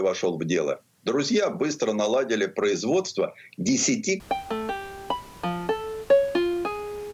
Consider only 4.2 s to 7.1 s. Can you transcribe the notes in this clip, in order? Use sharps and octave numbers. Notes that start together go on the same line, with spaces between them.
G5
A3
G4
B5
F3
A4
C#5
F4
G#4